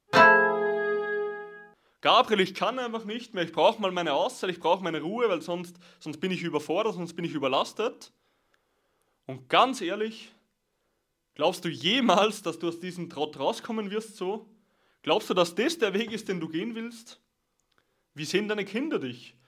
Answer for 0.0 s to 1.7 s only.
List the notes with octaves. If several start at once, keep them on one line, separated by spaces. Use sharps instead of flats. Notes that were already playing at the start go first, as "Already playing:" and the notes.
F3 A3 E4 G#4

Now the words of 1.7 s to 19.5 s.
Gabriel, ich kann einfach nicht mehr, ich brauche mal meine Auszeit, ich brauche meine Ruhe, weil sonst, sonst bin ich überfordert, sonst bin ich überlastet. Und ganz ehrlich, glaubst du jemals, dass du aus diesem Trott rauskommen wirst so? Glaubst du, dass das der Weg ist, den du gehen willst? Wie sehen deine Kinder dich?